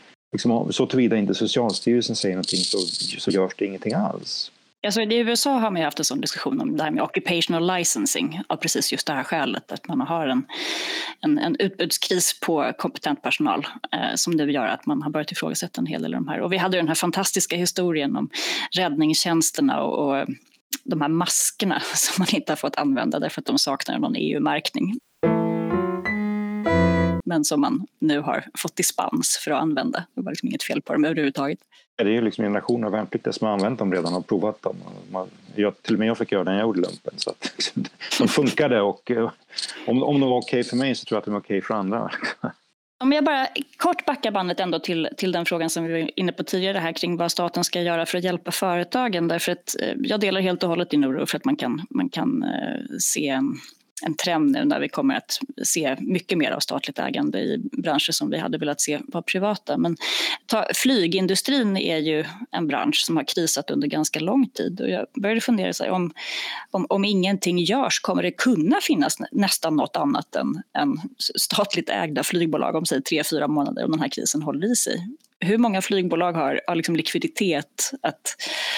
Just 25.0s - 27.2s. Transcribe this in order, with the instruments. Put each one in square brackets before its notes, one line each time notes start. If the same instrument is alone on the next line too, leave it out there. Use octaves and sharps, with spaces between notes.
[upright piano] E3 A3
F#3 F4
[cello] G#3 [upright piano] B6
[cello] F2 B4 [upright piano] E4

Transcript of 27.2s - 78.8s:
men som man nu har fått dispens för att använda. Det var liksom inget fel på dem överhuvudtaget. Det är ju liksom generationer av värnpliktiga som har använt dem redan och provat dem. jag, till och med jag fick göra det när jag gjorde lumpen. Så att, de funkade och eh, om, om de var okej okay för mig så tror jag att de var okej okay för andra. Om jag bara kort backar bandet ändå till, till den frågan som vi var inne på tidigare här kring vad staten ska göra för att hjälpa företagen. Därför att eh, jag delar helt och hållet din oro för att man kan, man kan eh, se en, en trend nu när vi kommer att se mycket mer av statligt ägande i branscher som vi hade velat se var privata. Men ta, flygindustrin är ju en bransch som har krisat under ganska lång tid och jag började fundera så här, om, om, om ingenting görs kommer det kunna finnas nästan något annat än, än statligt ägda flygbolag om säg tre, fyra månader om den här krisen håller i sig. Hur många flygbolag har, har liksom likviditet att,